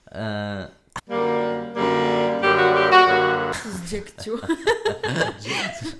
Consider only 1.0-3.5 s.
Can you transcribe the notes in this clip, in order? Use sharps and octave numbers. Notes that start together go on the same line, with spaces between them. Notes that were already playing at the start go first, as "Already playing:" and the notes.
F#2 D3 G3 A#3
F#2 D3 G3 A#3
F#2 D3 G3 A#3 G4
F#4
G4
F#4
F#2 D3 G3 A#3 F#4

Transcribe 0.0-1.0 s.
E,